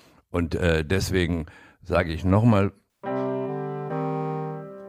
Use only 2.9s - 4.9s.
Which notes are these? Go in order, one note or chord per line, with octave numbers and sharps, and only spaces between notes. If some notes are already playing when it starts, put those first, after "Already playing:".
C3 G3 C4 G4 D5
D3
D#3 G3 C4 G4 D5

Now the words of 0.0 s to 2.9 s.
Und äh, deswegen sage ich nochmal,